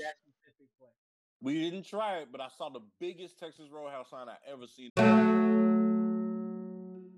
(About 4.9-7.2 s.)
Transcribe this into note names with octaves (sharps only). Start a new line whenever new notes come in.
F#3 A3